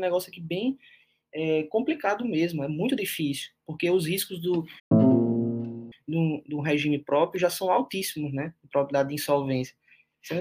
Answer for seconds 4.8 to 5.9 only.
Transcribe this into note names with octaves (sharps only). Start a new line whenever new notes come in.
A2
C3
A#2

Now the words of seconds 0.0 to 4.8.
um negócio aqui bem é, complicado mesmo, é muito difícil, porque os riscos do,